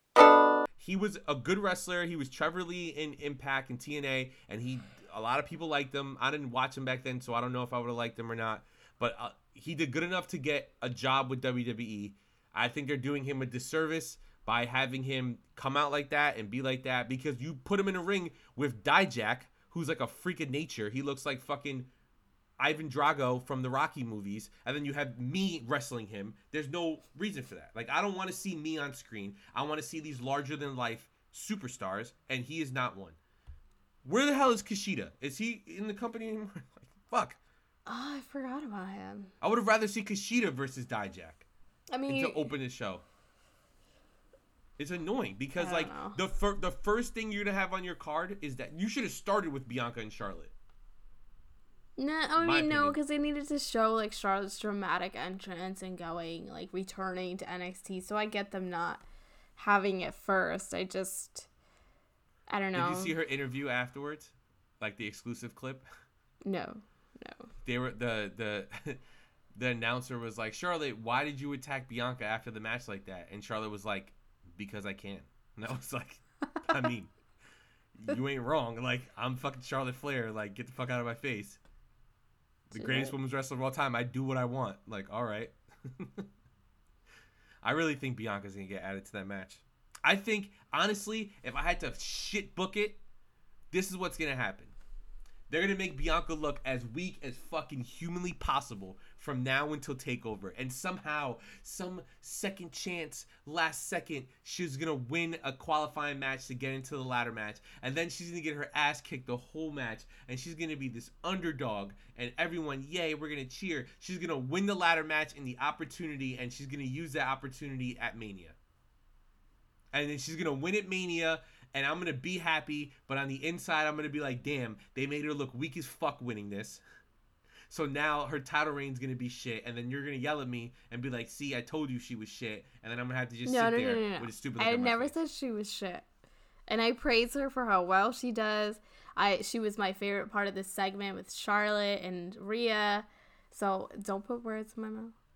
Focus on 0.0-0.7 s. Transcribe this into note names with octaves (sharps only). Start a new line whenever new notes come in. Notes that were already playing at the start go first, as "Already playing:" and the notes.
B2 B3 D4 A4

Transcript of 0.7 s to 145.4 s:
He was a good wrestler. He was Trevor Lee in Impact and TNA, and he a lot of people liked him. I didn't watch him back then, so I don't know if I would have liked him or not. But uh, he did good enough to get a job with WWE. I think they're doing him a disservice by having him come out like that and be like that because you put him in a ring with Dijak, who's like a freak of nature. He looks like fucking Ivan Drago from the Rocky movies, and then you have me wrestling him. There's no reason for that. Like I don't want to see me on screen. I want to see these larger than life superstars, and he is not one. Where the hell is Kushida? Is he in the company anymore? like fuck. Oh, I forgot about him. I would have rather see Kushida versus Dijak I mean, to open the show. It's annoying because like know. the fir- the first thing you're gonna have on your card is that you should have started with Bianca and Charlotte. No, I mean no, because they needed to show like Charlotte's dramatic entrance and going like returning to NXT. So I get them not having it first. I just, I don't know. Did you see her interview afterwards? Like the exclusive clip? No, no. They were the the the announcer was like, "Charlotte, why did you attack Bianca after the match like that?" And Charlotte was like, "Because I can." And I was like, "I mean, you ain't wrong. Like, I'm fucking Charlotte Flair. Like, get the fuck out of my face." The greatest women's wrestler of all time. I do what I want. Like, all right. I really think Bianca's gonna get added to that match. I think honestly, if I had to shit book it, this is what's gonna happen. They're gonna make Bianca look as weak as fucking humanly possible from now until Takeover, and somehow, some second chance, last second, she's gonna win a qualifying match to get into the ladder match, and then she's gonna get her ass kicked the whole match, and she's gonna be this underdog, and everyone, yay, we're gonna cheer. She's gonna win the ladder match and the opportunity, and she's gonna use that opportunity at Mania. And then she's gonna win at Mania, and I'm gonna be happy, but on the inside, I'm gonna be like, damn, they made her look weak as fuck winning this. So now her title reign's gonna be shit, and then you're gonna yell at me and be like, "See, I told you she was shit," and then I'm gonna have to just No, sit no, there no, no, no. with a stupid. Look I on my never said she was shit. And I praise her for how well she does. I she was my favorite part of this segment with Charlotte and Rhea. So don't put words in my mouth.